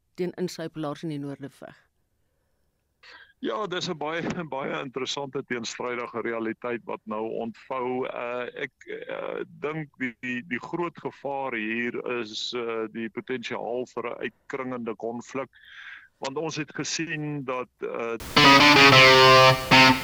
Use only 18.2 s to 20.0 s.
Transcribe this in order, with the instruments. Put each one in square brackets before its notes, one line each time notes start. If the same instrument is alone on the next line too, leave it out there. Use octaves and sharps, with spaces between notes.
[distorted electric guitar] D3
C#3
D3
C#3
C3
C3